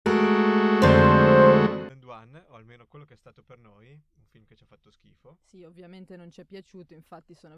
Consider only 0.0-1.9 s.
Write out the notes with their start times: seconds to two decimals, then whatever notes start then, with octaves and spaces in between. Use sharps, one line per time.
0.06 G#3 A3 F#4 A#4
0.82 F2 D3 C5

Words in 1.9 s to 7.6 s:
and One, o almeno quello che è stato per noi, un film che ci ha fatto schifo. Sì, ovviamente non ci è piaciuto, infatti sono